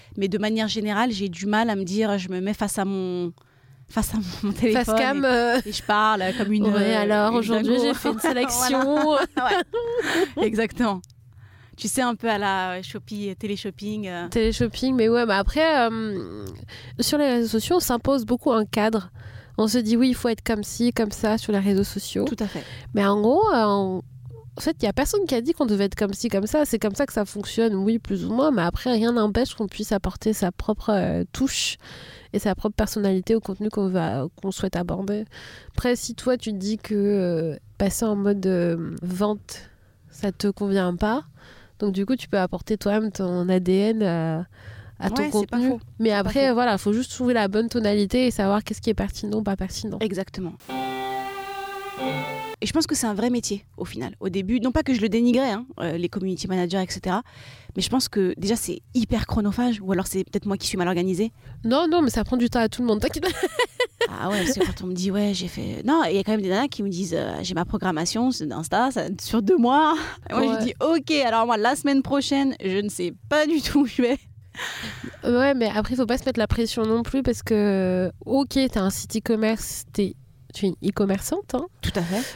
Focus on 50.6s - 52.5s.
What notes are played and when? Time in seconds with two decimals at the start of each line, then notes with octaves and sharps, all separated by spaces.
50.69 C3 G4
51.98 C3 G4
52.06 D3 A4